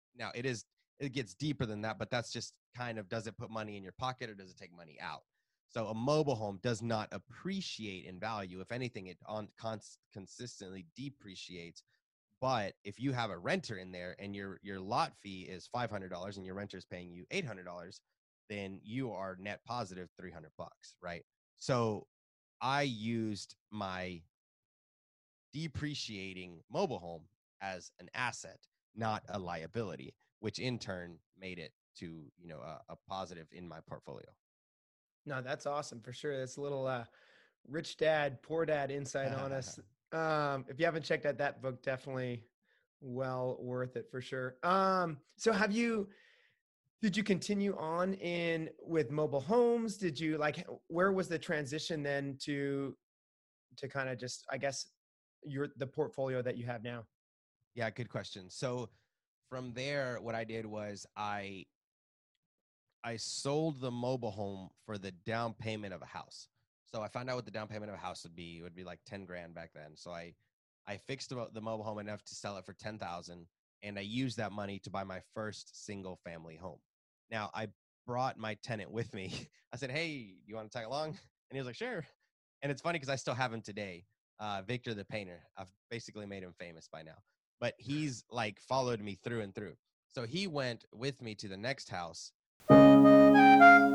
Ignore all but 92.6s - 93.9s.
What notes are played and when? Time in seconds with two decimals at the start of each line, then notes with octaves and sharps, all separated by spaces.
92.70 C#3 G#3 C#4 D#5
93.04 D#5
93.34 G#5
93.38 G5
93.61 F5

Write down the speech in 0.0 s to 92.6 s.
Now it is it gets deeper than that, but that's just kind of does it put money in your pocket or does it take money out? So a mobile home does not appreciate in value. If anything, it on cons- consistently depreciates. But if you have a renter in there and your your lot fee is five hundred dollars and your renter is paying you eight hundred dollars, then you are net positive three hundred bucks, right? So I used my depreciating mobile home as an asset, not a liability which in turn made it to you know a, a positive in my portfolio. No, that's awesome for sure. That's a little uh, rich dad, poor dad insight on us. Um, if you haven't checked out that book, definitely well worth it for sure. Um, so have you? Did you continue on in with mobile homes? Did you like? Where was the transition then to to kind of just I guess your the portfolio that you have now? Yeah, good question. So from there, what I did was I I sold the mobile home for the down payment of a house. So I found out what the down payment of a house would be. It would be like 10 grand back then. So I I fixed the mobile home enough to sell it for 10,000 and I used that money to buy my first single family home. Now, I brought my tenant with me. I said, "Hey, you want to tag along?" And he was like, "Sure." And it's funny because I still have him today. Uh, Victor the painter. I've basically made him famous by now but he's like followed me through and through. So he went with me to the next house